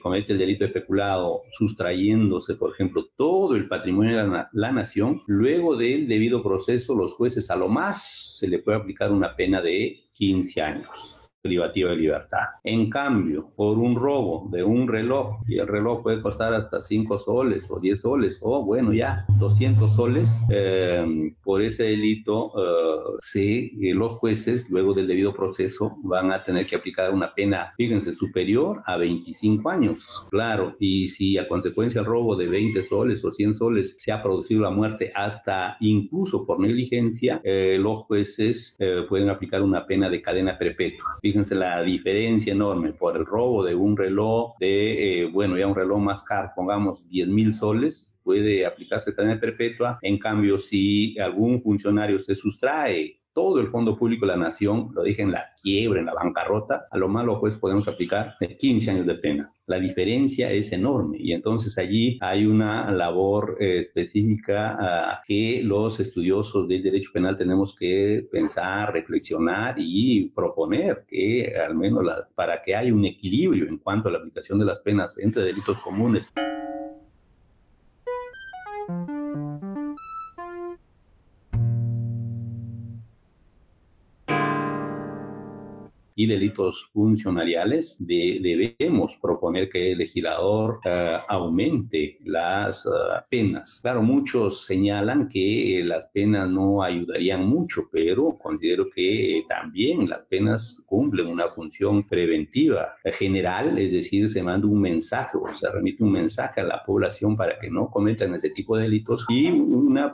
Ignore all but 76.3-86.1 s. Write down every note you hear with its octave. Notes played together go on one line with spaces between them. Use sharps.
D4 D#4 C#5 F5 F#5
B4
G6
F#5
G#4
F3
D4
D3
G3
D4
E6
F4
G2 A#2
A2 D3 G3 G#3 A#3